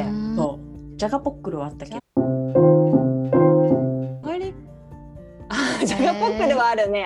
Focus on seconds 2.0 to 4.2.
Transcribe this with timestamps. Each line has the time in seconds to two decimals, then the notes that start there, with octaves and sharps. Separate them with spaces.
2.17 C3
2.55 D#3 C4 F4 C5
2.93 C3
3.33 D#3 C4 F4 C5
3.71 C3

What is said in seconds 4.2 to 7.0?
じゃがりあ じゃがポックルはあるね。